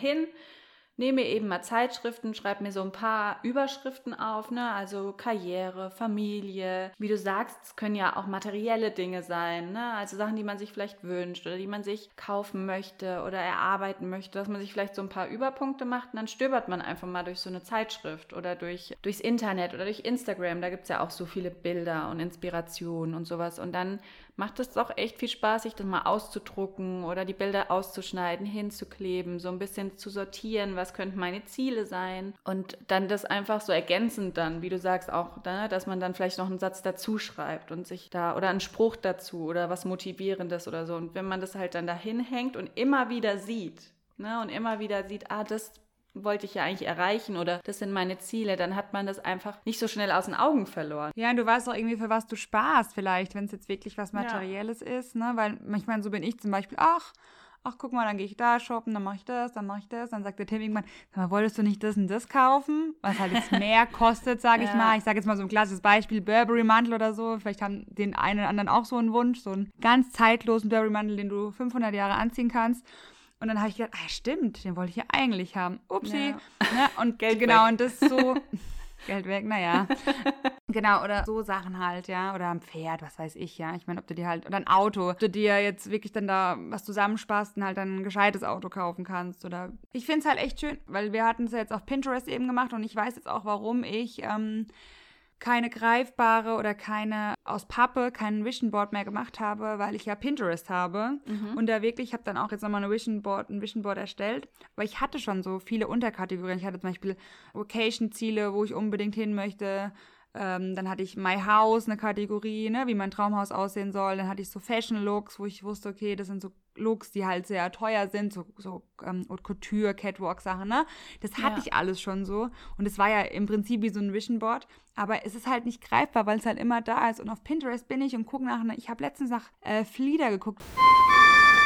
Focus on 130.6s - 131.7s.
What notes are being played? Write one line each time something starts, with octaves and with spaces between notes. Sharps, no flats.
C6
D6 A6